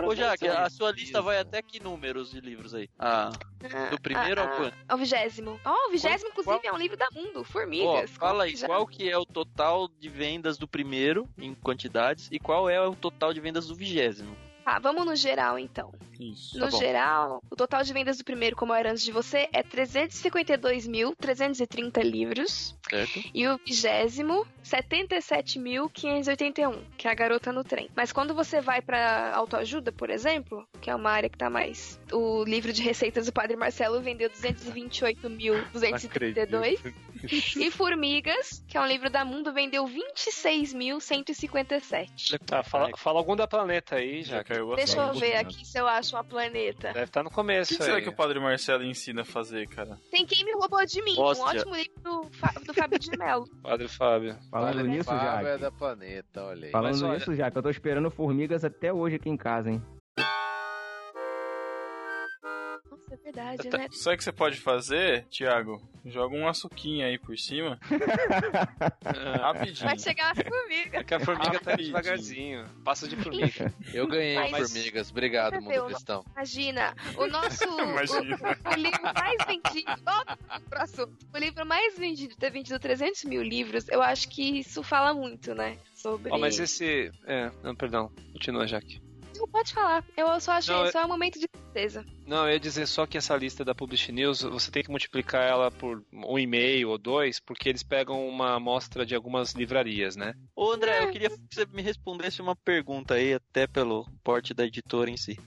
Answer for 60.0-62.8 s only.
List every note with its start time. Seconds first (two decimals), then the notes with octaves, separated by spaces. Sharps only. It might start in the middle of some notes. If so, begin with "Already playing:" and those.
60.18 G#4 D#5 G5 A5 C#6 F#6
61.15 E4 G4 A#4 C5
62.06 G6
62.44 D#4 G#4 B4 F6